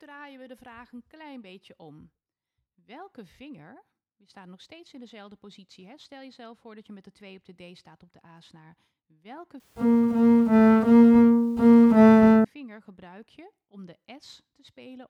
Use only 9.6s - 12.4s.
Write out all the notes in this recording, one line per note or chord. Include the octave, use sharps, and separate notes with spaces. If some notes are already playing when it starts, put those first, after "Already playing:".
A#3
A#3
A3
A#3
A#3
A3